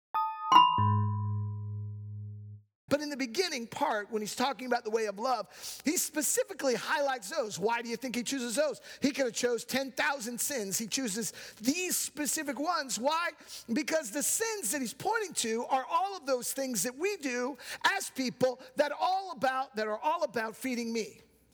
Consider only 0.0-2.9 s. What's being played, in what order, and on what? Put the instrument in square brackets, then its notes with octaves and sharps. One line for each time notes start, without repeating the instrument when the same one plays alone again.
[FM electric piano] A5 D#6
[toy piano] B5 C6
[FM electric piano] G#2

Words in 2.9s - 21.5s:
But in the beginning part, when he's talking about the way of love, he specifically highlights those. Why do you think he chooses those? He could have chose 10,000 sins. He chooses these specific ones. Why? Because the sins that he's pointing to are all of those things that we do as people that all about that are all about feeding me.